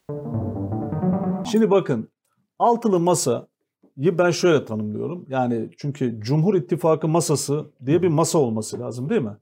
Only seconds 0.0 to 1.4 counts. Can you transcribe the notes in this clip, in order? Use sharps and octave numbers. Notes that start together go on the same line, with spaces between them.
D3
A#2
A2
G2
G2
A2
D3
D#3
F#3
G3
F#3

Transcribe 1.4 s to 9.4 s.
Şimdi bakın altılı masayı ben şöyle tanımlıyorum. Yani çünkü Cumhur İttifakı masası diye bir masa olması lazım değil mi?